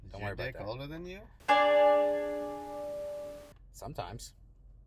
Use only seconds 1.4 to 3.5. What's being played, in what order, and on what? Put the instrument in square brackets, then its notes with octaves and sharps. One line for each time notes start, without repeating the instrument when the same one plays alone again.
[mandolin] D4 G#4 D5